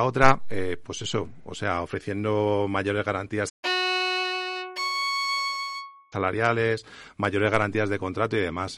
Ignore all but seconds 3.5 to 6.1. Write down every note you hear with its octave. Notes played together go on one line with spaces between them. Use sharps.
F#4
C#6